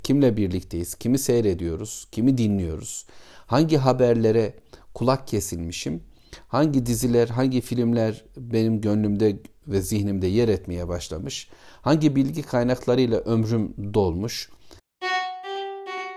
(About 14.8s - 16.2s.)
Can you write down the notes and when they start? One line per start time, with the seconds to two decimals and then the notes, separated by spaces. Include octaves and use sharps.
15.02 F#4
15.44 G4
15.87 F#4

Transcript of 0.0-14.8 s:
Kimle birlikteyiz? Kimi seyrediyoruz? Kimi dinliyoruz? Hangi haberlere kulak kesilmişim? Hangi diziler, hangi filmler benim gönlümde ve zihnimde yer etmeye başlamış? Hangi bilgi kaynaklarıyla ömrüm dolmuş?